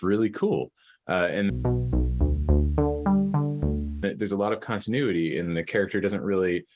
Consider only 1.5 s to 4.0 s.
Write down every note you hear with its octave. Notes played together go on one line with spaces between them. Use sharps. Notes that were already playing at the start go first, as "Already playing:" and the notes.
Already playing: B1
B2
B1
D2
D2
D3
G3
D3
D2